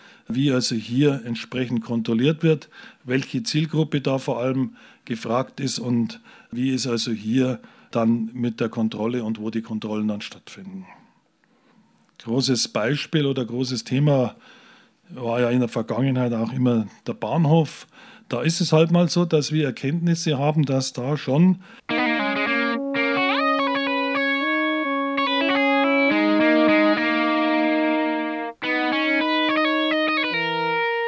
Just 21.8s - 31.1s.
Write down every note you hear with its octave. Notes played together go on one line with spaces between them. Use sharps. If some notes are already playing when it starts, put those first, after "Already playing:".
A#3 D#4
B3
A#3
G#3 C#4
G#3
A#3 C#4
C#4
A#3
F#4
D#5
C#5
B4
C#5
B4
C#5
D#4
C#4
C#5
C#4 B4
E4
F#4
G#4
E4
G#3 D#4
A#3
G#3
A#3 D#4
B3 D#4
C#4
B4
C#5
D#5
C#5
D#5
D#5
C#5
B4
E3 A#4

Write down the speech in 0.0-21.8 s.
wie also hier entsprechend kontrolliert wird, welche Zielgruppe da vor allem gefragt ist und wie es also hier dann mit der Kontrolle und wo die Kontrollen dann stattfinden. Großes Beispiel oder großes Thema war ja in der Vergangenheit auch immer der Bahnhof. Da ist es halt mal so, dass wir Erkenntnisse haben, dass da schon